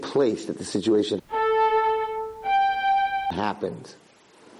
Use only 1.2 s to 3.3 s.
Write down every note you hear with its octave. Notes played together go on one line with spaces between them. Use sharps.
A4
G5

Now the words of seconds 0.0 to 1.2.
place that the situation